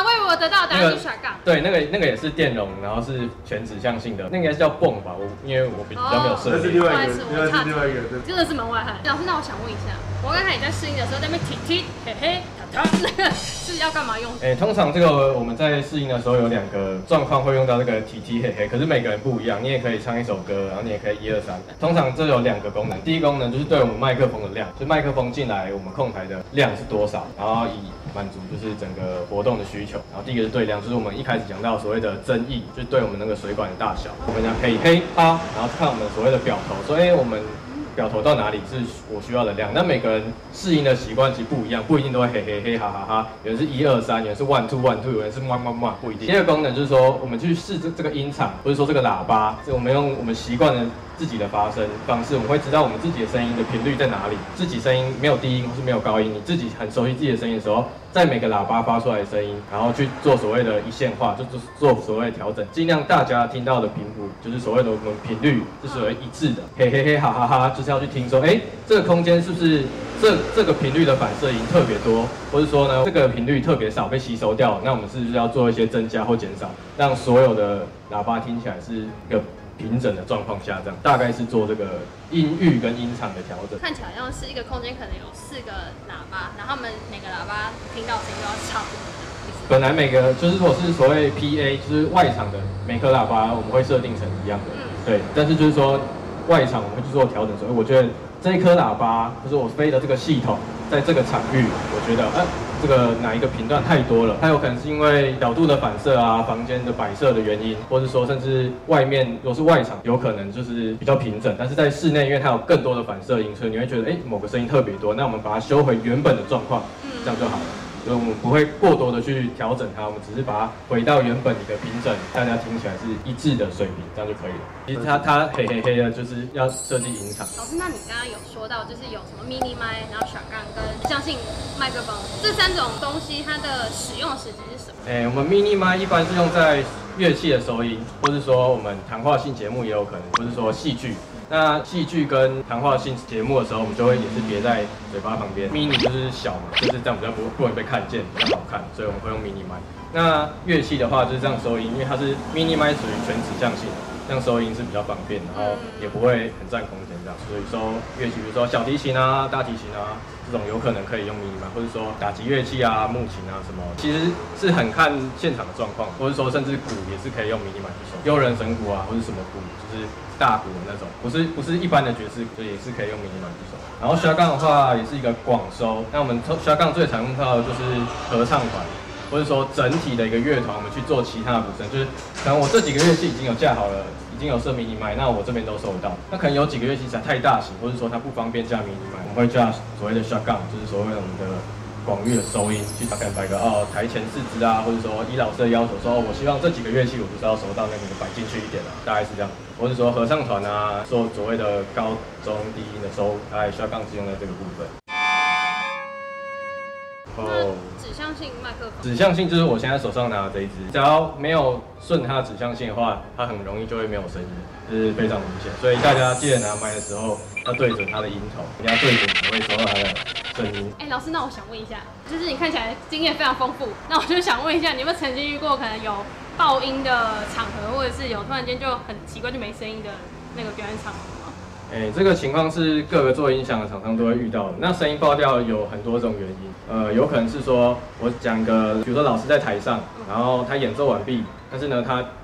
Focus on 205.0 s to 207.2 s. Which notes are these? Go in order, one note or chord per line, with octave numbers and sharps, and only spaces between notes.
F#5 G#5 A5 C6 D6 D#6
C#5